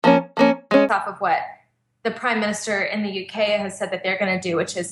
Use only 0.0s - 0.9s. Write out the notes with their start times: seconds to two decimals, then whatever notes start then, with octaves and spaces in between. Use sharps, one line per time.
0.04 F3 A#3 C#4
0.37 F3 A#3 C#4
0.71 G#3 C#4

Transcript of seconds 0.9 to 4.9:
off of what the prime minister in the UK has said that they're going to do, which is